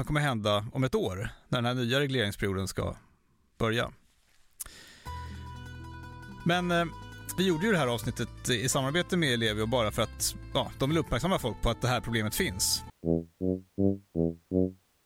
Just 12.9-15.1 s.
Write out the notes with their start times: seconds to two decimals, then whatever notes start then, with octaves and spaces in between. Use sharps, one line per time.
13.05 E2
13.41 F#2
13.78 G2
14.15 E2
14.52 F#2